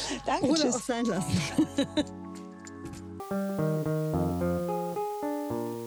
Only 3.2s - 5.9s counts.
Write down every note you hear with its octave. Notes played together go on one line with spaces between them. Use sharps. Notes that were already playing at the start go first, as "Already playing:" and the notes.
Already playing: G4
G3
D#3
D#3
F2
F3
G#4
G#4
D4
A#2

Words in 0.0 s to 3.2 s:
Danke. Oder tschüss. auch sein lassen.